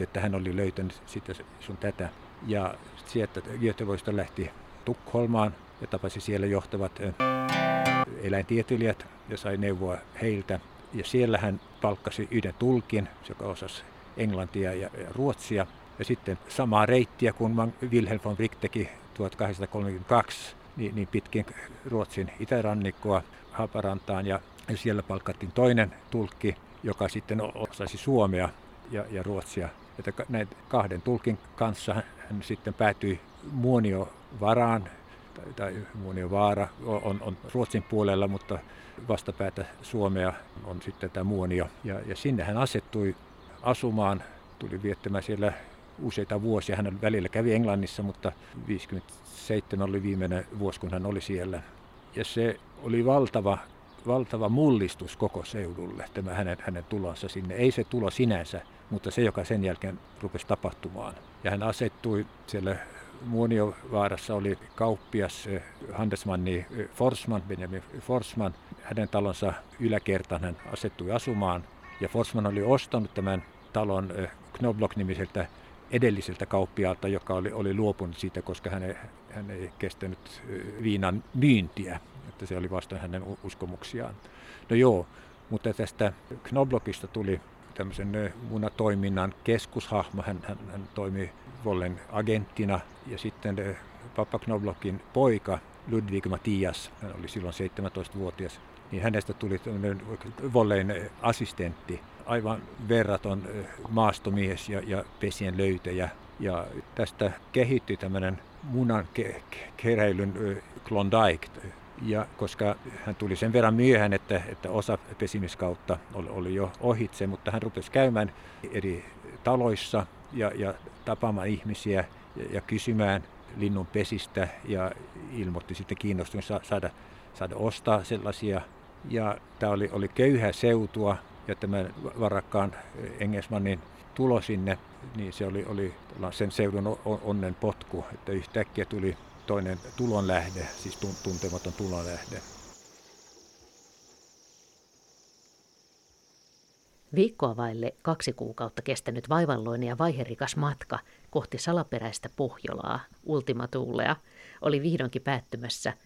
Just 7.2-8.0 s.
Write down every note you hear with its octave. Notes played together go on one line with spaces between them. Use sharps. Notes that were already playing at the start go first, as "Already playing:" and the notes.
Already playing: C3 D5
E3 G3
C3 D5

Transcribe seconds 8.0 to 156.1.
eläintieteilijät ja sai neuvoa heiltä. Ja siellä hän palkkasi yhden tulkin, joka osasi englantia ja, ja ruotsia. Ja sitten samaa reittiä kuin Wilhelm von Wright teki 1832, niin, niin pitkin Ruotsin itärannikkoa Haaparantaan. Ja, ja siellä palkattiin toinen tulkki, joka sitten osasi suomea ja, ja ruotsia. Että näiden kahden tulkin kanssa hän sitten päätyi Muonio-varaan, tai, tai Muonio-vaara on, on Ruotsin puolella, mutta vastapäätä Suomea on sitten tämä Muonio. Ja, ja sinne hän asettui asumaan, tuli viettämään siellä useita vuosia. Hän välillä kävi Englannissa, mutta 57 oli viimeinen vuosi, kun hän oli siellä. Ja se oli valtava, valtava mullistus koko seudulle, tämä hänen, hänen tulonsa sinne. Ei se tulo sinänsä, mutta se, joka sen jälkeen rupesi tapahtumaan. Ja hän asettui siellä Muoniovaarassa oli kauppias eh, handelsmanni eh, Forsman, Benjamin Forsman. Hänen talonsa yläkertaan hän asettui asumaan. Ja Forsman oli ostanut tämän talon eh, Knobloch-nimiseltä edelliseltä kauppiaalta, joka oli, oli luopunut siitä, koska hän ei, hän ei kestänyt viinan myyntiä. Että se oli vastoin hänen uskomuksiaan. No joo, mutta tästä Knoblochista tuli tämmöisen munatoiminnan keskushahmo. Hän, hän, hän toimi Vollen agenttina ja sitten Papa Knoblochin poika Ludwig Mattias, hän oli silloin 17-vuotias, niin hänestä tuli Vollein assistentti, aivan verraton maastomies ja, ja pesien löytäjä. Ja tästä kehittyi tämmöinen munan ke- keräilyn Klondike, ja koska hän tuli sen verran myöhään, että, että osa pesimiskautta oli, oli jo ohitse, mutta hän rupesi käymään eri taloissa ja, ja tapaamaan ihmisiä ja, ja kysymään linnun pesistä ja ilmoitti sitten kiinnostunut saada, saada ostaa sellaisia. Ja tämä oli, oli köyhää seutua ja tämän varakkaan Engesmannin tulo sinne, niin se oli, oli sen seudun onnen potku, että yhtäkkiä tuli toinen tulonlähde, siis tuntematon tulonlähde. Viikkoa vaille kaksi kuukautta kestänyt vaivalloinen ja vaiherikas matka kohti salaperäistä Pohjolaa, Ultima Thulea, oli vihdoinkin päättymässä,